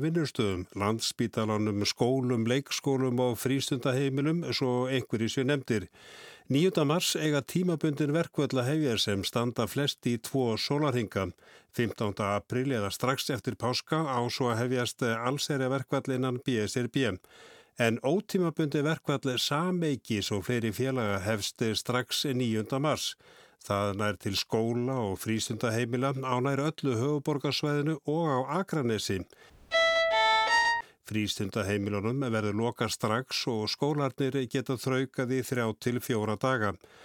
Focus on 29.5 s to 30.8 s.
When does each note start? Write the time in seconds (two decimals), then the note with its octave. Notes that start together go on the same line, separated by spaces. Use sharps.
29.72 E5
30.12 A4
30.49 A#5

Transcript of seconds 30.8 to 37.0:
Frístundaheimilunum verður loka strax og skólarnir geta þraukað í þrjá til fjóra daga.